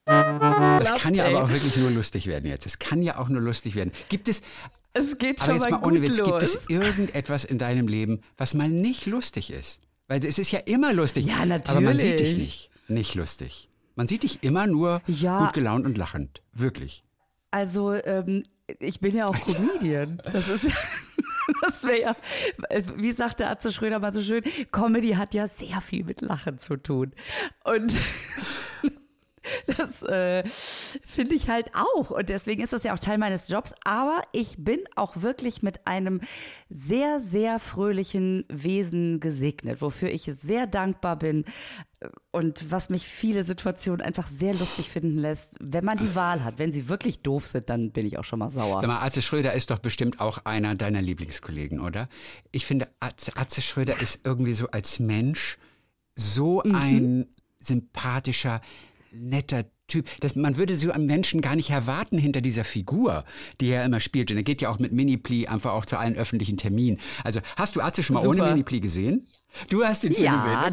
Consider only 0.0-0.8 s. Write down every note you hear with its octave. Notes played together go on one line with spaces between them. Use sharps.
D3 D#5
D3
D3 A4
G#4
D3 F#4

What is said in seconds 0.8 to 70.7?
Das kann ja ey. aber auch wirklich nur lustig werden jetzt. Es kann ja auch nur lustig werden. Gibt es, Es geht aber schon jetzt mal, mal ohne Witz, los. gibt es irgendetwas in deinem Leben, was mal nicht lustig ist? Weil es ist ja immer lustig. Ja, Aber man sieht dich natürlich. nicht. Nicht lustig. Man sieht dich immer nur Ja. gut gelaunt und lachend. Wirklich. Also, ähm, ich bin ja auch Comedian. Das ist das wäre ja, wie sagte Atze Schröder mal so schön, Comedy hat ja sehr viel mit Lachen zu tun. Und das äh, finde ich halt auch. Und deswegen ist das ja auch Teil meines Jobs. Aber ich bin auch wirklich mit einem sehr, sehr fröhlichen Wesen gesegnet, wofür ich sehr dankbar bin. Und was mich viele Situationen einfach sehr lustig finden lässt, wenn man die Wahl hat. Wenn sie wirklich doof sind, dann bin ich auch schon mal sauer. Sag mal, Atze Schröder ist doch bestimmt auch einer deiner Lieblingskollegen, oder? Ich finde, Atze, Atze Schröder ist irgendwie so als Mensch so Mhm. ein sympathischer, netter Typ. Das, man würde so einen Menschen gar nicht erwarten hinter dieser Figur, die er immer spielt. Und er geht ja auch mit Minipli einfach auch zu allen öffentlichen Terminen. Also hast du Atze schon mal ohne Super. Minipli gesehen? Du hast ihn schon Ja, gesehen.